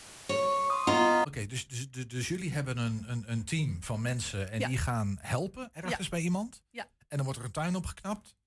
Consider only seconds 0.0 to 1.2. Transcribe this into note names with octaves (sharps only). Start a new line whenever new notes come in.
C#5
C6 D#6
B3 F4 D#5 A#5 D#6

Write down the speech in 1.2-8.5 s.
Oké, dus, dus, dus, dus jullie hebben een, een, een team van mensen en Ja. die gaan helpen ergens Ja. bij iemand. Ja. En dan wordt er een tuin opgeknapt.